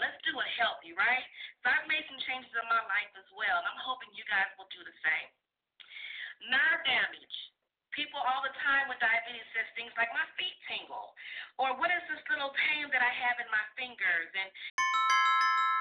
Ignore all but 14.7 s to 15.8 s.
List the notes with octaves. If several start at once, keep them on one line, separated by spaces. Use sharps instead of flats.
C6 A6 C#7
E6
C6 G#6 C7
E6
C6 A6
E6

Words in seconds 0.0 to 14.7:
Let's do it healthy, right? So I've made some changes in my life as well, and I'm hoping you guys will do the same. Nerve damage. People all the time with diabetes says things like my feet tingle, or what is this little pain that I have in my fingers and